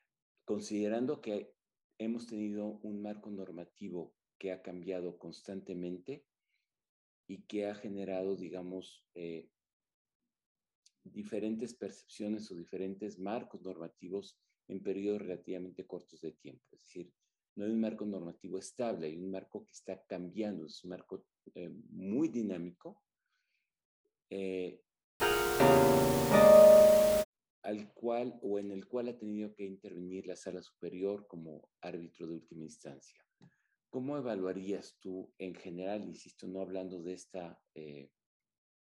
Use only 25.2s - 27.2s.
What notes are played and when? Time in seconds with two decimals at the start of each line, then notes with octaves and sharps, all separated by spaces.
25.21 F4 G#4 A#4 F#5 F6 G6
25.60 E2 A#2 C#3 E4 G4 F5
26.31 D#2 G#3 D5 D#5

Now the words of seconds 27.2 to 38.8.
al cual o en el cual ha tenido que intervenir la sala superior como árbitro de última instancia. ¿Cómo evaluarías tú en general, insisto, no hablando de esta eh,